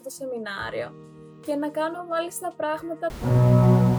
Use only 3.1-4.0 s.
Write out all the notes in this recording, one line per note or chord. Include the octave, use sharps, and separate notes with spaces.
B2 F#3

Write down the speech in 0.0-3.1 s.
το σεμινάριο και να κάνω μάλιστα πράγματα